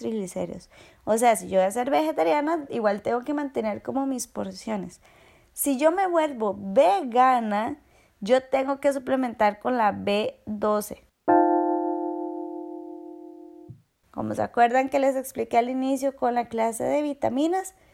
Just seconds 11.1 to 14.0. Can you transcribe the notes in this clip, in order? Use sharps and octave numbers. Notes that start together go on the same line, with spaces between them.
D#4 F4 C5 F5 G5 A5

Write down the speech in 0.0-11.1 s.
triglicéridos. O sea, si yo voy a ser vegetariana, igual tengo que mantener como mis porciones. Si yo me vuelvo vegana, yo tengo que suplementar con la B12.